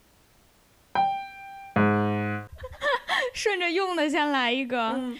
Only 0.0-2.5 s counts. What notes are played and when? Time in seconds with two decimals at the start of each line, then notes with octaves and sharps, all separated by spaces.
0.95 G5
1.76 G#2